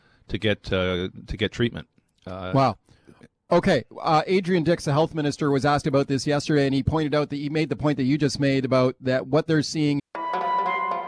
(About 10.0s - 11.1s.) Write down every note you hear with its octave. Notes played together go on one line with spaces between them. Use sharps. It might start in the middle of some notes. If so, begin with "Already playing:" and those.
E3 B5
F#3
F3 B5
G3
F#3 C6
F3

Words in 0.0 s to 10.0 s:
to get uh, to get treatment. Uh, Wow. Okay, uh, Adrian Dix, the health minister, was asked about this yesterday, and he pointed out that he made the point that you just made about that what they're seeing